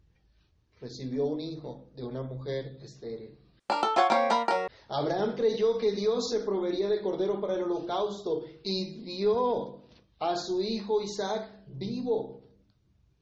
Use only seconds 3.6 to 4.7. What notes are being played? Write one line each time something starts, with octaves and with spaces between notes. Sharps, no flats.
D4 A#4
A4
F4 A4 C#5 F#5
A#3 C4 G4 C#5
A#3 A#4 D5 B5
F#3 A#4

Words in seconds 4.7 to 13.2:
Abraham creyó que Dios se proveería de cordero para el holocausto y vio a su hijo Isaac vivo